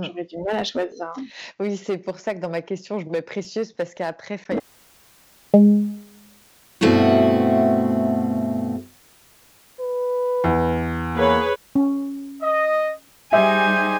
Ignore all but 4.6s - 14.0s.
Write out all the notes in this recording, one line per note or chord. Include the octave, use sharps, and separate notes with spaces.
G#3
G2 B2 A3 C4 E4 F#4
B4
E2
A#3 G#4 B4 C#5
C#4
D#5
G3 D#4 G4 G#4 C5 E5 G#5